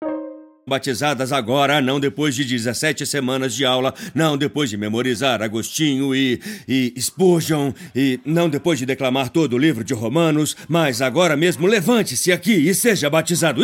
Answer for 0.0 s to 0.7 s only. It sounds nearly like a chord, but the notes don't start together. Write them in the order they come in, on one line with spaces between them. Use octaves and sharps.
D#4 C#5 C5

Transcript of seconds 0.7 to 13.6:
batizadas agora, não depois de 17 semanas de aula, não depois de memorizar Agostinho e, e Spurgeon, e não depois de declamar todo o livro de Romanos, mas agora mesmo levante-se aqui e seja batizado.